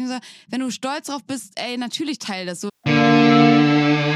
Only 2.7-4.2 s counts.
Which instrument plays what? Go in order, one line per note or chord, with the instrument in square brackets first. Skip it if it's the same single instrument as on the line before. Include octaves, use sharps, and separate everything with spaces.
[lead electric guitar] D3 [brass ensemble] A#3 F5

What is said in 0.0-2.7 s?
Ich gesagt, wenn du stolz drauf bist, ey, natürlich teil das so.